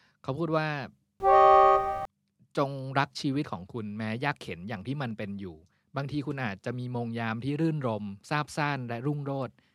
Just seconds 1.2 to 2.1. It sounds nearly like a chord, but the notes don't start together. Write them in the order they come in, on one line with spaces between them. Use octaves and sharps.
G4 C#5 D#5